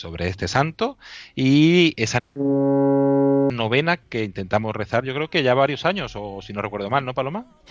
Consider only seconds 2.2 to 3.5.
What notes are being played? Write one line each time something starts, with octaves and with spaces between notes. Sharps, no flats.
C#3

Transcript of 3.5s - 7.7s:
novena que intentamos rezar, yo creo que ya varios años, o si no recuerdo mal, ¿no, Paloma?